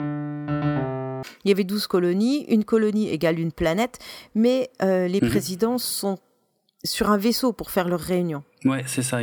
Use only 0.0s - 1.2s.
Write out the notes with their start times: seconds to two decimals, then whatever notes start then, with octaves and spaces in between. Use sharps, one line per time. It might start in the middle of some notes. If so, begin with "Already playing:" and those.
Already playing: D3
0.48 D3
0.62 D3
0.76 C3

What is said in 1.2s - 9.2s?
il y avait 12 colonies, une colonie égale une planète, mais euh, les mhm. présidents sont sur un vaisseau pour faire leur réunion. Ouais, c'est ça.